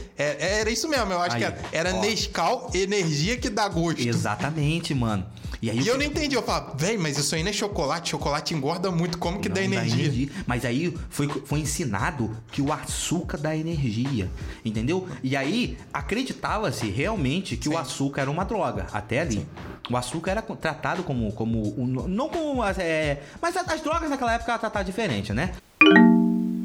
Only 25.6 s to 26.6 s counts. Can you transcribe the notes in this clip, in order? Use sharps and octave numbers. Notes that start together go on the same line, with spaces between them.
F#3 A#3 D#4 G4